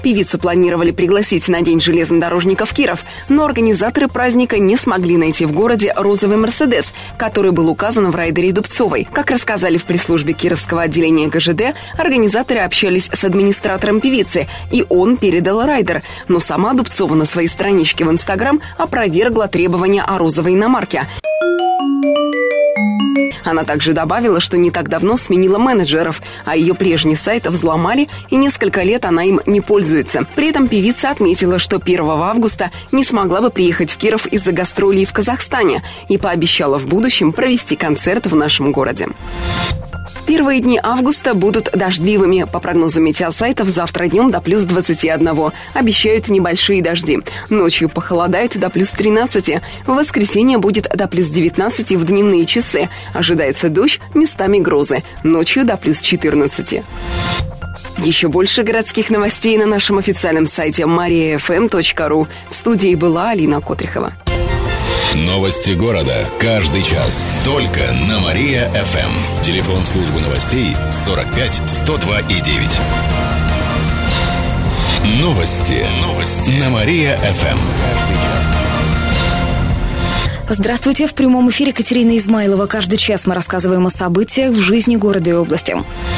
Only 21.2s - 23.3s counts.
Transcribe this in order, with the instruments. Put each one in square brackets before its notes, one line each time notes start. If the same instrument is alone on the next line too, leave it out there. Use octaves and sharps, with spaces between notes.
[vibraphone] D#5
F4
F#5
C#4
D5
D4
B4
D5
G#3
C#4
C#5